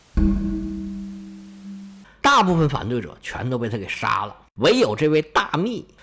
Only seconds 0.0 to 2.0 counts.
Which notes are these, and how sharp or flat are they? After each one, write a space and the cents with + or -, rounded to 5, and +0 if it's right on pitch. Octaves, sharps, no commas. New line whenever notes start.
G3 +5 E4 -45